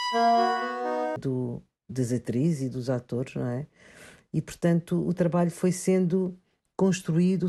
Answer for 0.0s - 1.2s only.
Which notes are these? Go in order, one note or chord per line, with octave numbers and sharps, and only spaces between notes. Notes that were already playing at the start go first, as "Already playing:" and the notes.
Already playing: B5
A#3
F#4
B3
D#4